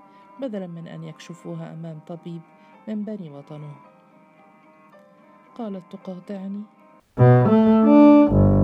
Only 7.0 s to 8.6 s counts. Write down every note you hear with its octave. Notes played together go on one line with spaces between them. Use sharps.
B2
A3
D4
G1